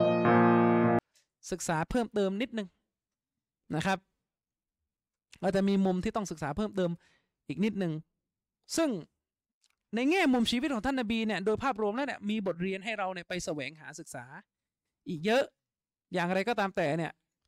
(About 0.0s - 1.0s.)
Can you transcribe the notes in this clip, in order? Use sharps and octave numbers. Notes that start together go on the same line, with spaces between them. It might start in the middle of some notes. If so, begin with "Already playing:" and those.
Already playing: A#2 F3 D#5
A#2 F3
A#2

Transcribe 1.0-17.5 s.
ศึกษาเพิ่มเติมนิดนึงนะครับก็จะมีมุมที่ต้องศึกษาเพิ่มเติมอีกนิดหนึ่งซึ่งในแง่มุมชีวิตของท่านนบีเนี่ยโดยภาพรวมแล้วเนี่ยมีบทเรียนให้เราเนี่ยไปแสวงหาศึกษาอีกเยอะอย่างไรก็ตามแต่เนี่ย